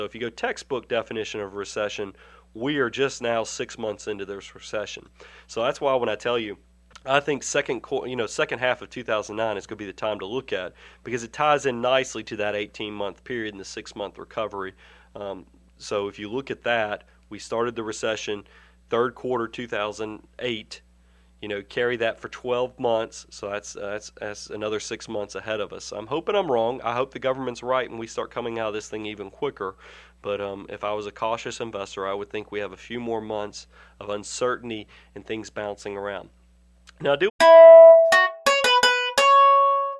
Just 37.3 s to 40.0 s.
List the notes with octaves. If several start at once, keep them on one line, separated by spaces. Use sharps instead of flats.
E4
F#4
C#5
B4
B4
C#5